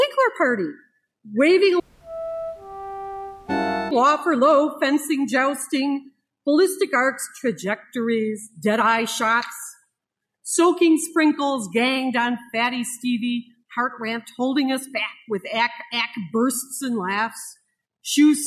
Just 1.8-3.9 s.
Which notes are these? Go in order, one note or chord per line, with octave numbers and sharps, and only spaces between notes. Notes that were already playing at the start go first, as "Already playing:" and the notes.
E5
G4
F#2 G3 C#4 E4 F5 F#5 A5